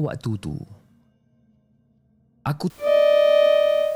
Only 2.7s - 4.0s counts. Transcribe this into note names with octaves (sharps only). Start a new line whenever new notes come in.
D5 D#5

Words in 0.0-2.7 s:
waktu tu Aku